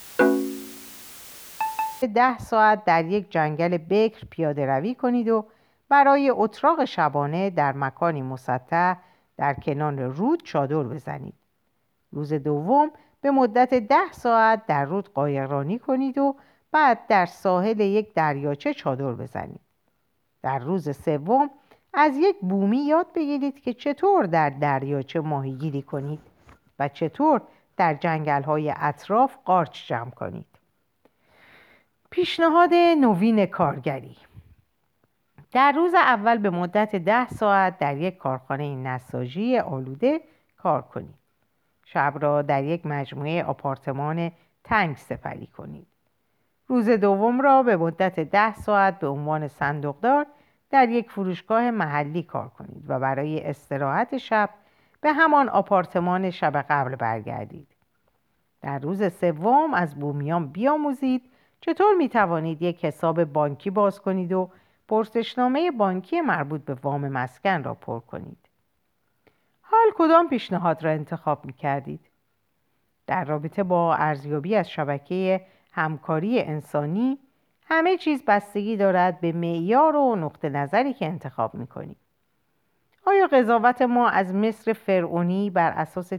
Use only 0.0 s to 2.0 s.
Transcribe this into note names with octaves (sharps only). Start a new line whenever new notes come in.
A3 C#4 F#4 B4
A5
A5